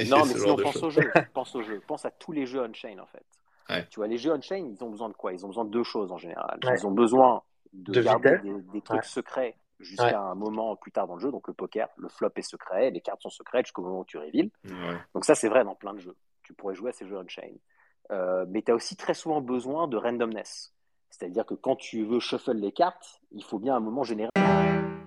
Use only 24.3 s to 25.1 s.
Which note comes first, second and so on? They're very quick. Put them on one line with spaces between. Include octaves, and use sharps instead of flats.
G3 E3 E2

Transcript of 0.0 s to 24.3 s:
et non, mais sinon pense au jeu. Pense au jeu. Pense à tous les jeux on-chain en fait. Ouais. Tu vois, les jeux on-chain, ils ont besoin de quoi? Ils ont besoin de deux choses en général. Ouais. Ils ont besoin de, de garder des, des, trucs secrets jusqu'à un moment plus tard dans le jeu. Donc le poker, le flop est secret, les cartes sont secrètes jusqu'au moment où tu reveals. Donc ça, c'est vrai dans plein de jeux. Tu pourrais jouer à ces jeux on-chain. Euh, mais tu as aussi très souvent besoin de randomness. C'est-à-dire que quand tu veux shuffle les cartes, il faut bien à un moment générer